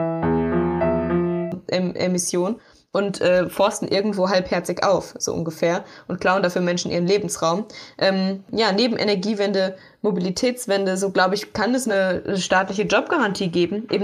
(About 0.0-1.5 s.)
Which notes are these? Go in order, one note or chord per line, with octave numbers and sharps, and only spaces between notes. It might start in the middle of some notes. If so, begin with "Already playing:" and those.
Already playing: E3 E5
E2
F3
E2 E5
F3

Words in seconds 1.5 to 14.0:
Emissionen und äh, forsten irgendwo halbherzig auf, so ungefähr, und klauen dafür Menschen ihren Lebensraum. Ähm, ja, neben Energiewende, Mobilitätswende, so glaube ich, kann es eine staatliche Jobgarantie geben, eben